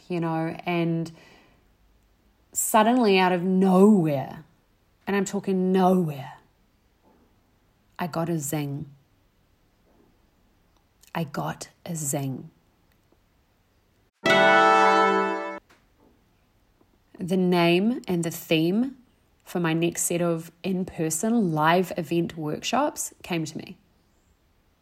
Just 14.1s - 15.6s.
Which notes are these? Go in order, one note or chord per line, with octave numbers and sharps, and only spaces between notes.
G3 E4 A4 E5 F#5